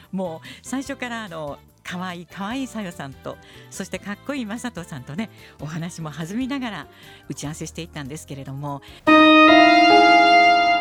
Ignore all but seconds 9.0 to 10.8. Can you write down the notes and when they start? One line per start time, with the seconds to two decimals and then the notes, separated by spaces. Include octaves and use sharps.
9.07 D#4 D#5
9.48 E4 F5
9.90 G#4